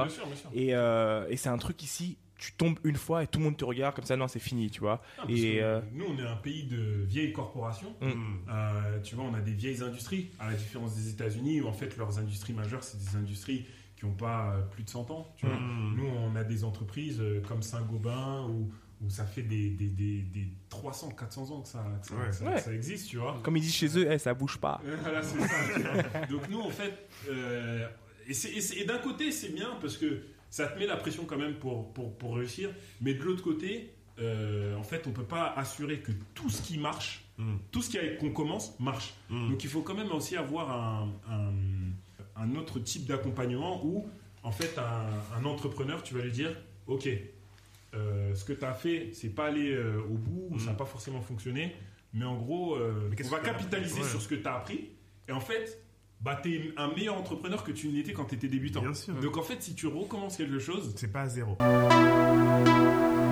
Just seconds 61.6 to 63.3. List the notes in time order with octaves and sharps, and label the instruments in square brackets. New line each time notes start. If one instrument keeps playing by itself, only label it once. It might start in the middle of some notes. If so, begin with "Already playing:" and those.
Already playing: [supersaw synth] B2 D5
E4
E4